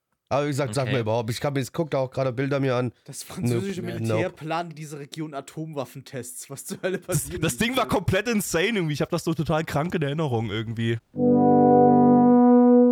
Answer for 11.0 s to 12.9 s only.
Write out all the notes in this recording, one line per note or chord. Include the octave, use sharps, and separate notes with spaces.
G2 D3 G3 B3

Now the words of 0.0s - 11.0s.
Aber wie gesagt, sag Okay. mir überhaupt, ich, kann, ich guck da auch gerade Bilder mir an. Das französische Nope. Militär Nope. plant in dieser Region Atomwaffentests. Was zur Hölle passiert? Das Ding war komplett insane irgendwie. Ich habe das so total krank in Erinnerung irgendwie.